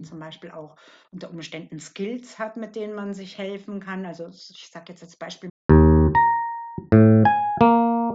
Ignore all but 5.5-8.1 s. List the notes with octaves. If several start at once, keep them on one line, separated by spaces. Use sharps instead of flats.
D#2
A#5
A2
G#5
A#3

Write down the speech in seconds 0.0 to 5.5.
mhm. zum Beispiel auch unter Umständen Skills hat, mit denen man sich helfen kann. Also ich sage jetzt als Beispiel